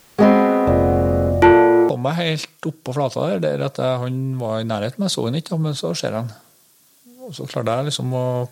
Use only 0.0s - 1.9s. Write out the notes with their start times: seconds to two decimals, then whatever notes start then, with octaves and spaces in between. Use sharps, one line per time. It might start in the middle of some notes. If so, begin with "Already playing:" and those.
0.18 G#3 B3 C4 F#4 D#5 B5
0.67 F1 A#2
1.42 A#2 F4 A4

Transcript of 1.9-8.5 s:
komme meg helt opp på flata der, der at jeg, han var i nærheten. Jeg så han ikke, men så ser jeg han. Og så klarte jeg liksom å